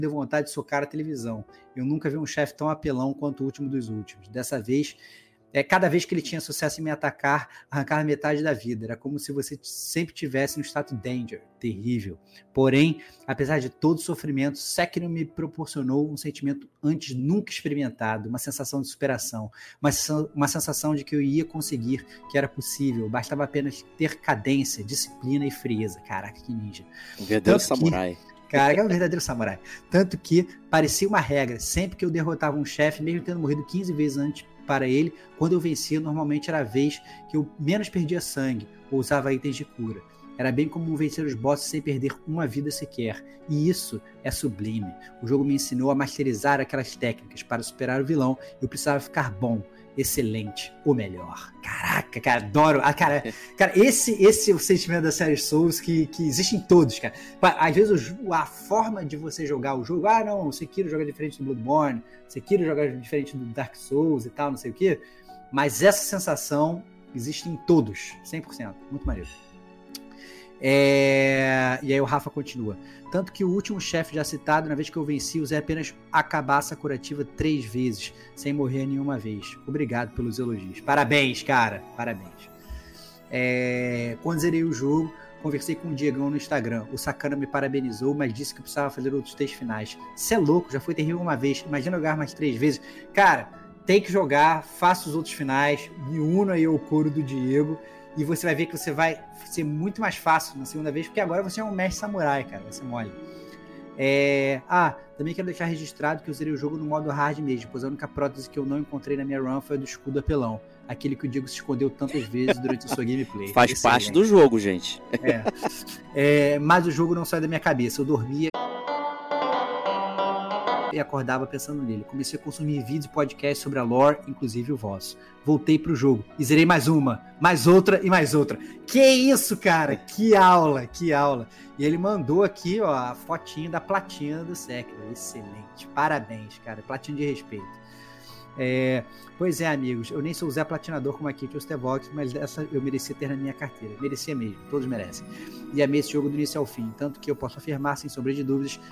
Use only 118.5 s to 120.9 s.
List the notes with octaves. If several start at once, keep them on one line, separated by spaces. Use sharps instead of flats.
B3
D4
D4
C4
B3
G3
G3
G#3
B3